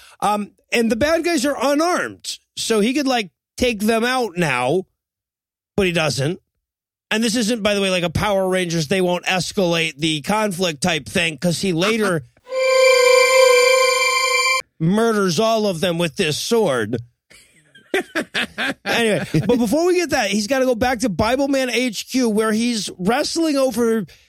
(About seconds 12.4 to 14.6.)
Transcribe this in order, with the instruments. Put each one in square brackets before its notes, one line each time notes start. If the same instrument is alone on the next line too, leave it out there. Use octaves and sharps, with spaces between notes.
[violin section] B4 C5 [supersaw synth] C6 D7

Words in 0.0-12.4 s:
Um, and the bad guys are unarmed, so he could like take them out now, but he doesn't. And this isn't, by the way, like a Power Rangers. They won't escalate the conflict type thing because he later